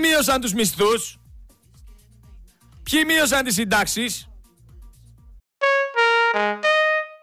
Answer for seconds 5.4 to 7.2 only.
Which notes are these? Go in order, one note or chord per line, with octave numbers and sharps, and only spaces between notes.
C#5
A#4
G#3
D#5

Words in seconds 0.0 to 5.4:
μείωσαν τους μισθούς; Ποιοι μείωσαν τις συντάξεις;